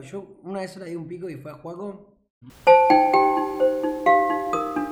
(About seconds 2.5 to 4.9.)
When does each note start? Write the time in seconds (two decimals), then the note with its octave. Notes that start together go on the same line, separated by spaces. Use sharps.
2.67 C5 A5
2.90 D#4 G5
3.13 G4 G5
3.37 D#4
3.60 C5
3.83 D#4
4.06 G4 F5
4.30 D#4
4.53 A#4 D#6
4.76 D4